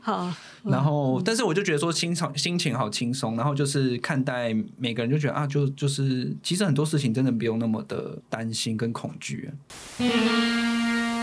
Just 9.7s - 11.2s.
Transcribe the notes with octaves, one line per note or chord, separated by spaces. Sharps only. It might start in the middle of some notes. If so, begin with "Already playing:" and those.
B3
A#3
A3
A#3